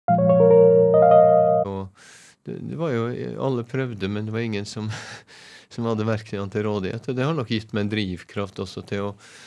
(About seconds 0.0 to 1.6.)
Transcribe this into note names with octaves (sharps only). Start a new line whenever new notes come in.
A#2 F3 G#3 F5
C#5
C#5
A#4
A#4
D#5
F5
D#5